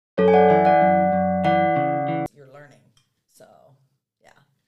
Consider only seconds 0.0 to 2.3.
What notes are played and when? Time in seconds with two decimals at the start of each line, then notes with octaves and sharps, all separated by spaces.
0.18 F#2 A4 C#5
0.28 G#5
0.33 D5 F#5
0.50 E3 E5 G#5
0.65 D5 F#5
0.81 F#2
1.13 F#2
1.44 E3 D5 F#5
1.76 C#3
2.08 E3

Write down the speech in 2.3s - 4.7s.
you're learning. So, yeah,